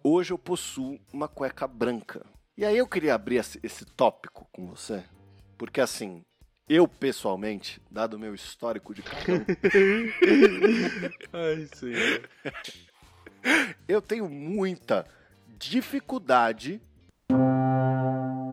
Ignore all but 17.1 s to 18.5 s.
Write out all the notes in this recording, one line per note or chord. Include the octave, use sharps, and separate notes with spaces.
C3 C4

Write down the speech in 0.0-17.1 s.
Hoje eu possuo uma cueca branca. E aí eu queria abrir esse, esse tópico com você, porque assim, eu pessoalmente, dado o meu histórico de cagão, Ai, senhor. eu tenho muita dificuldade